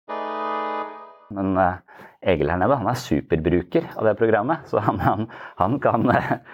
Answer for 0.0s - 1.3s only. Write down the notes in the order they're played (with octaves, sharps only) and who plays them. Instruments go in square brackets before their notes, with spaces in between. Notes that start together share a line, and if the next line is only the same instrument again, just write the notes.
[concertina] A3 D#4 G#4 B4 D5 D#5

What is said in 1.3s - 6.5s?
men uh, Egil her nede han er superbruker av det programmet. Så han, han, han kan uh,